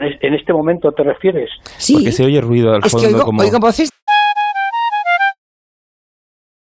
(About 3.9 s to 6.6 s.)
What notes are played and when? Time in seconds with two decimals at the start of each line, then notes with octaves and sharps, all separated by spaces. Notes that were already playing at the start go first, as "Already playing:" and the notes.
4.08 G#5
4.36 G#5
4.54 G5
4.72 A#5
4.91 G#5
5.05 F5
5.19 G5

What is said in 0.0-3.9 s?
es- en este momento te refieres. Sí, Porque se oye ruido al es fondo que oigo, como... oigo voces